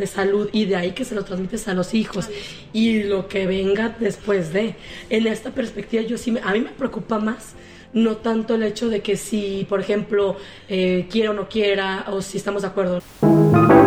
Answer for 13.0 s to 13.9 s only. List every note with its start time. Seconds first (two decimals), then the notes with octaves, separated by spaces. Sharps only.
13.23 D#3 G#3 E4
13.52 A2 F4 D#6
13.69 C#4 D4 E4 G4 B4 C#5